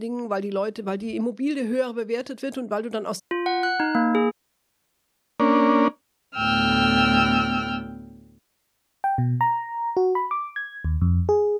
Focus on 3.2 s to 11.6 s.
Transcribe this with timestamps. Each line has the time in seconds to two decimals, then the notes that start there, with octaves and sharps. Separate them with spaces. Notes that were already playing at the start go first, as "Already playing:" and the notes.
3.31 F4
3.46 F#5
3.63 F#6
3.80 D#4
3.95 A#3
4.15 G#4
5.40 A#3 C#4 D4
6.34 D2 A2 B3 G5 E6 F6
9.04 G5
9.18 B2
9.41 A#5
9.97 F#4
10.15 B5
10.31 D6
10.56 G#6
10.85 D#2
11.01 F2
11.29 G#4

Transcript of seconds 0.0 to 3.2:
Dingen, weil die Leute, weil die Immobilie höher bewertet wird und weil du dann aus